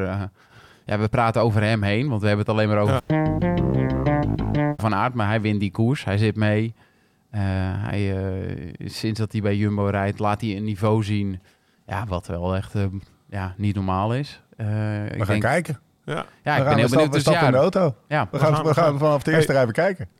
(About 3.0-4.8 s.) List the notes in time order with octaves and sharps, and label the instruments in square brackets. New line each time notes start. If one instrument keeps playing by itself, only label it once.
[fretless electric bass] D#3
G1
F3
C2
C3
C2
D3
G#1
G#1
D3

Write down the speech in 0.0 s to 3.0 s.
eh, ja, we praten over hem heen, want we hebben het alleen maar over Ja.